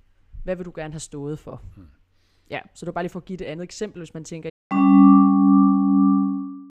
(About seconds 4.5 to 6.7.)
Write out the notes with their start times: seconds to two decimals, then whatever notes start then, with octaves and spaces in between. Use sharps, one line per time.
4.71 G3 C#4 D6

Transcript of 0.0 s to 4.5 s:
Hvad vil du gerne have stået for? Hmm. Ja, så det er bare lige for at give et andet eksempel, hvis man tænker,